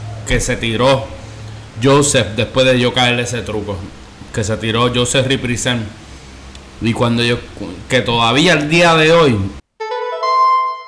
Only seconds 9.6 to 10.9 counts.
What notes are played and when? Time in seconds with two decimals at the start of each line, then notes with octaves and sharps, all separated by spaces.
9.80 A4
9.91 B4
10.01 B4
10.12 E5
10.23 C6